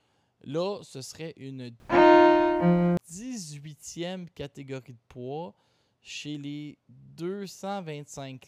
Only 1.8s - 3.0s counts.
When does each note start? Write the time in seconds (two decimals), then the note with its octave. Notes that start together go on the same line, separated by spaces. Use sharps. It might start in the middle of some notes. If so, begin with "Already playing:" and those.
1.90 D#4 F4
2.60 F3